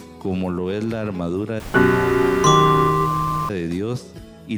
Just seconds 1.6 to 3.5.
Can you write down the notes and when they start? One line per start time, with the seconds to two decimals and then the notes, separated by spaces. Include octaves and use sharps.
1.74 F#2 B2 G4 F#6
2.44 D#3 C6 D6